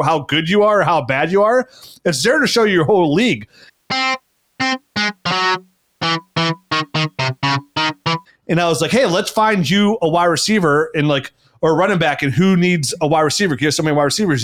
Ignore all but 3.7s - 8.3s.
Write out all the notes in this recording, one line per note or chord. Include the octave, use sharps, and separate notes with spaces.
C4
C4
G#3
F3
F#3
E3
E3
D#3
D#3
C3
C#3
D#3
E3